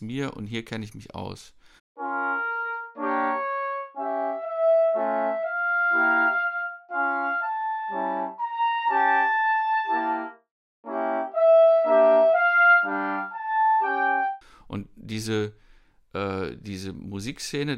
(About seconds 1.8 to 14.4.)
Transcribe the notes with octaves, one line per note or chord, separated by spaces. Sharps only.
C#4 F4 A#4
A#3 D4 G4 C#5
C#4 G4 E5
E5
A3 C#4 F4 E5
F5
A#3 E4 G4
C#4 F4 F5
A5
G3 C#4 E4
A#5
C#4 G4 A5
A#3 E4 G4
A#3 C#4 E4 G4
E5
A#3 D4 G4 E5
F5
G3 D4 G4 F5
A5
C#4 G4 G5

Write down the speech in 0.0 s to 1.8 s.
mir und hier kenne ich mich aus.